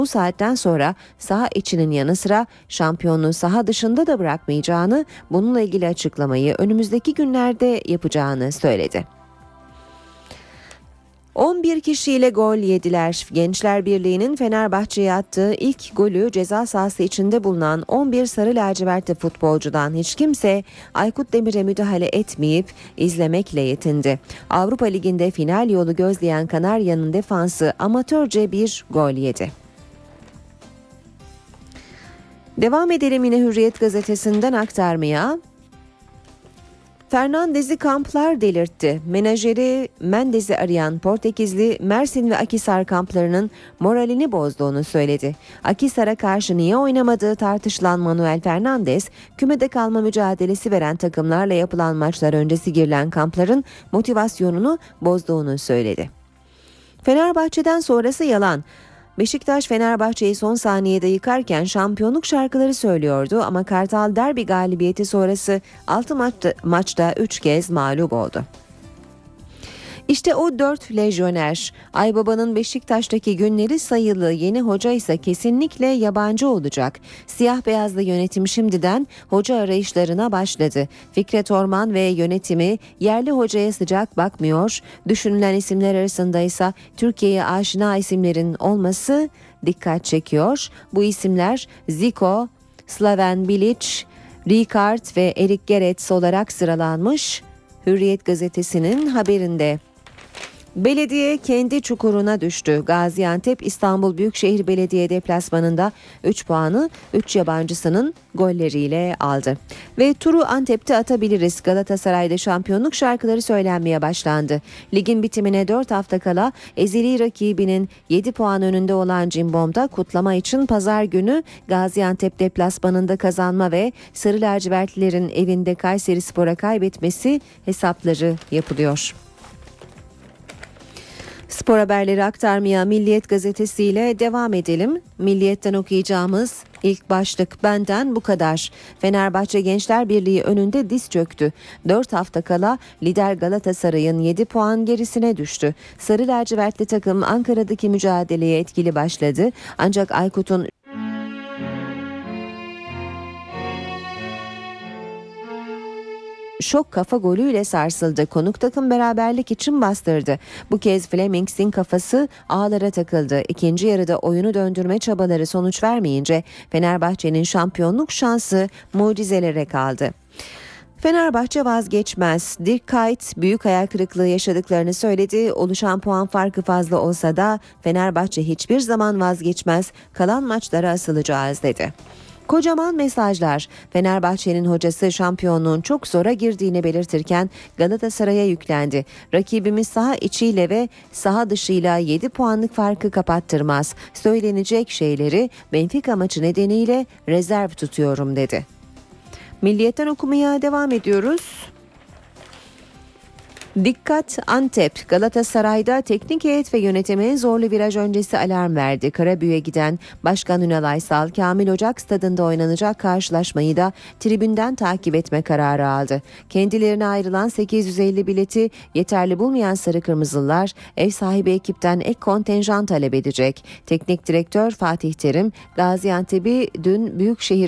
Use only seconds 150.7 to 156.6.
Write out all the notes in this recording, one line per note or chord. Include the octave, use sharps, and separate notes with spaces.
A2 A3 C#4
F2 C3 F#3 A3
A2 F#3 A3 F4
F2 C3 F3 A#3
F2 C#3 F3 A#3 F#4
A2 A3
A2 F3 A3 A4
A#3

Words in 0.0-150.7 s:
bu saatten sonra saha içinin yanı sıra şampiyonluğu saha dışında da bırakmayacağını, bununla ilgili açıklamayı önümüzdeki günlerde yapacağını söyledi. 11 kişiyle gol yediler. Gençler Birliği'nin Fenerbahçe'ye attığı ilk golü ceza sahası içinde bulunan 11 sarı lacivertli futbolcudan hiç kimse Aykut Demir'e müdahale etmeyip izlemekle yetindi. Avrupa Ligi'nde final yolu gözleyen Kanarya'nın defansı amatörce bir gol yedi. Devam edelim yine Hürriyet gazetesinden aktarmaya. Fernandez'i kamplar delirtti. Menajeri Mendez'i arayan Portekizli Mersin ve Akisar kamplarının moralini bozduğunu söyledi. Akisar'a karşı niye oynamadığı tartışılan Manuel Fernandez, kümede kalma mücadelesi veren takımlarla yapılan maçlar öncesi girilen kampların motivasyonunu bozduğunu söyledi. Fenerbahçe'den sonrası yalan. Beşiktaş Fenerbahçe'yi son saniyede yıkarken şampiyonluk şarkıları söylüyordu ama Kartal derbi galibiyeti sonrası 6 maçta, maçta 3 kez mağlup oldu. İşte o dört lejyoner. Aybaba'nın Beşiktaş'taki günleri sayılı. Yeni hoca ise kesinlikle yabancı olacak. Siyah beyazlı yönetim şimdiden hoca arayışlarına başladı. Fikret Orman ve yönetimi yerli hocaya sıcak bakmıyor. Düşünülen isimler arasında ise Türkiye'ye aşina isimlerin olması dikkat çekiyor. Bu isimler Zico, Slaven Bilic, Ricard ve Erik Gerets olarak sıralanmış. Hürriyet gazetesinin haberinde. Belediye kendi çukuruna düştü. Gaziantep İstanbul Büyükşehir Belediye deplasmanında 3 puanı 3 yabancısının golleriyle aldı. Ve turu Antep'te atabiliriz. Galatasaray'da şampiyonluk şarkıları söylenmeye başlandı. Ligin bitimine 4 hafta kala ezeli rakibinin 7 puan önünde olan Cimbom'da kutlama için pazar günü Gaziantep deplasmanında kazanma ve Sarı Lacivertlilerin evinde Kayseri Spor'a kaybetmesi hesapları yapılıyor. Spor haberleri aktarmaya Milliyet gazetesiyle devam edelim. Milliyet'ten okuyacağımız ilk başlık benden bu kadar. Fenerbahçe Gençler Birliği önünde diz çöktü. 4 hafta kala lider Galatasaray'ın 7 puan gerisine düştü. Sarı lacivertli takım Ankara'daki mücadeleye etkili başladı. Ancak Aykut'un